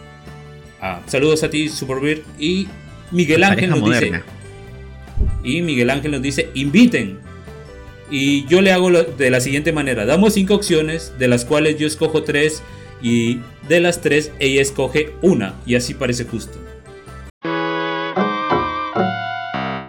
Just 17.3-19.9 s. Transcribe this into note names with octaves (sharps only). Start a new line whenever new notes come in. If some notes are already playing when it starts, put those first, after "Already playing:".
E3 G#4 B4 C#5
F#3 G#3 D#4 B4 C5 D6
A#1 E2 A5 B5
A2 F#3 F5 F#5
C2